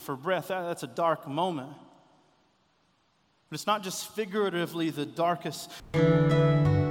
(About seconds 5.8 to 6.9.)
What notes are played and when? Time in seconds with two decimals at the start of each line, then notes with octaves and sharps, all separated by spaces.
5.94 D3 E3 D4 E4
6.29 B4 E5
6.65 G2 F#4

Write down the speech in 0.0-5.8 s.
for breath. That, that's a dark moment. But it's not just figuratively the darkest